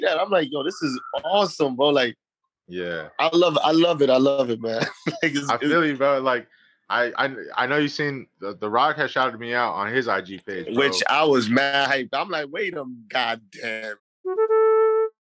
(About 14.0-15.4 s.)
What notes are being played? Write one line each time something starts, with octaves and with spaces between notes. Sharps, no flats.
F#4
A4
A4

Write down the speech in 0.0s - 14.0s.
that. I'm like, yo, this is awesome, bro. Like, yeah. I love, I love it, I love it, man. like, it's, I feel you, bro. Like I, I, I know you seen the, the Rock has shouted me out on his IG page, bro. which I was mad hyped. I'm like, wait a goddamn